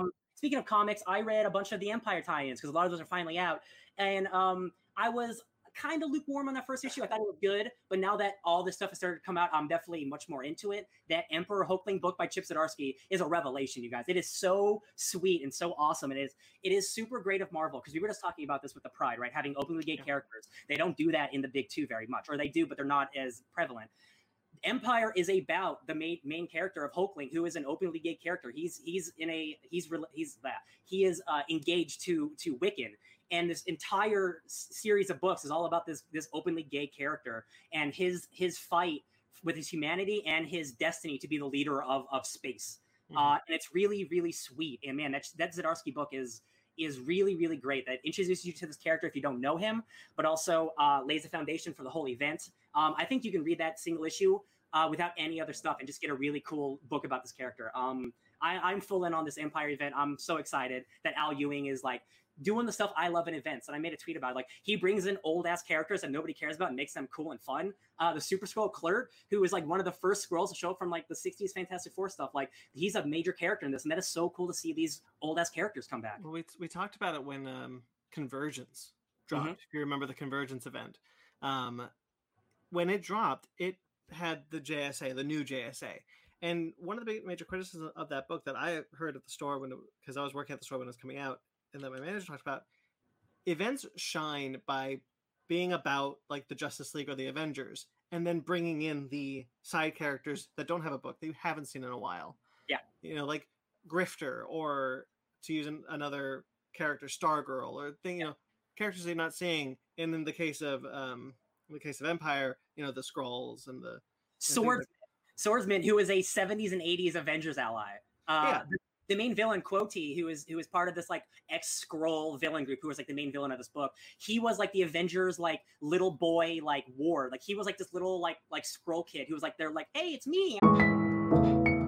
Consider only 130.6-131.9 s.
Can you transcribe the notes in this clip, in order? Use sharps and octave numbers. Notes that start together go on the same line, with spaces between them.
A2 E3 G#3 C#6
B6
E2 C#3 E3 A3
C#7